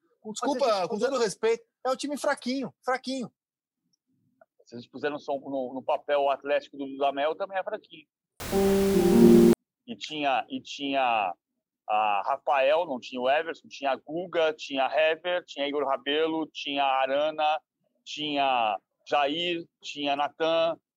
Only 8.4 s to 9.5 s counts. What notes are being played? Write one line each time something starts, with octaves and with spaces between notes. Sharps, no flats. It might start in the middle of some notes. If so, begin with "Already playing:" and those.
G3
F3
G3
A#3
F3 G#3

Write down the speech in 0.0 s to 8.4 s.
Desculpa, com todo respeito, é um time fraquinho, fraquinho. Se a gente puser no, no, papel o Atlético do Dudamel, também é fraquinho.